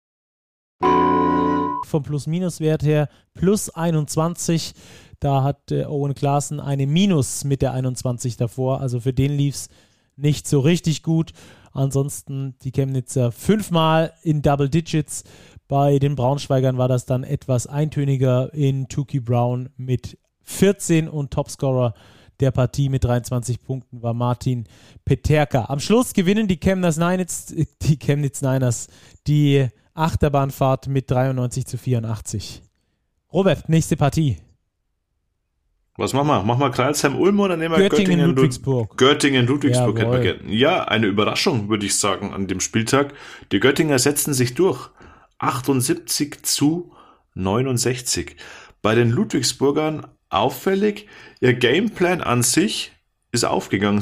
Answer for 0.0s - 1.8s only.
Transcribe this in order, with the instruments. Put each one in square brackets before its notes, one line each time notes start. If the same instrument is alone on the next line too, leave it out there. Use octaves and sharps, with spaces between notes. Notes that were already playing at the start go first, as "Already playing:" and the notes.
[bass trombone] F2 [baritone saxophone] D3 [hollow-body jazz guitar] F#4 [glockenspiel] B5 C6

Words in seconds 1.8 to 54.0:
vom Plus-Minus-Wert her plus 21. Da hat äh, Owen Klaassen eine Minus mit der 21 davor. Also für den lief es nicht so richtig gut. Ansonsten die Chemnitzer fünfmal in Double Digits. Bei den Braunschweigern war das dann etwas eintöniger in Tuki Brown mit 14 und Topscorer der Partie mit 23 Punkten war Martin Peterka. Am Schluss gewinnen die Chemnitz Niners, die Chemnitz Niners die Achterbahnfahrt mit 93 zu 84. Robert, nächste Partie. Was machen wir? Machen wir Kreilsheim-Ulm oder nehmen wir Göttingen, Göttingen Ludwigsburg? Göttingen, Ludwigsburg hätten wir gerne. Ja, eine Überraschung, würde ich sagen, an dem Spieltag. Die Göttinger setzen sich durch. 78 zu 69. Bei den Ludwigsburgern auffällig, ihr Gameplan an sich ist aufgegangen.